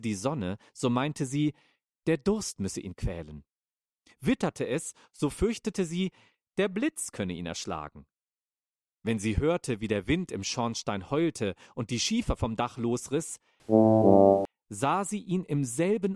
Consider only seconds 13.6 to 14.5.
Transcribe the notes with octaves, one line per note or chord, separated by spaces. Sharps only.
A2
G2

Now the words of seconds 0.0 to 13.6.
die Sonne, so meinte sie, der Durst müsse ihn quälen. Witterte es, so fürchtete sie, der Blitz könne ihn erschlagen. Wenn sie hörte, wie der Wind im Schornstein heulte und die Schiefer vom Dach losriss,